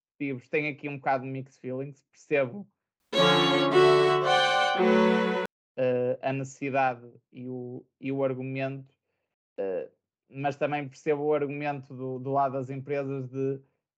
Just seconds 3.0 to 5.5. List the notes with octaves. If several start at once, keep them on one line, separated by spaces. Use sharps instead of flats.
D3 F3 C#4 C#5
D3 F#4 E5
C5 D5 F#5 G5
F#3 A3 B4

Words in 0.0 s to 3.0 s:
vivos tenho aqui um bocado de mixed feelings, percebo